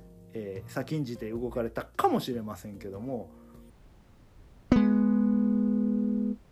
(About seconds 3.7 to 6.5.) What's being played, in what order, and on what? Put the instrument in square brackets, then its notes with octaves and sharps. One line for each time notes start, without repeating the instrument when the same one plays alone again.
[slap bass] G#3 B3